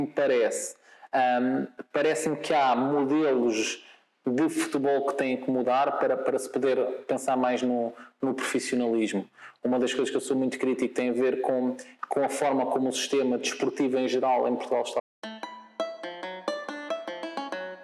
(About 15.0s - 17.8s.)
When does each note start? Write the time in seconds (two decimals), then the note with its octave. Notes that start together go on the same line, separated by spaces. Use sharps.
15.23 A3
15.43 B5
15.80 E5
16.03 F3
16.23 F#3
16.48 D5
16.69 D4
16.90 E5
17.08 F3
17.23 E4
17.37 C#4
17.52 F#3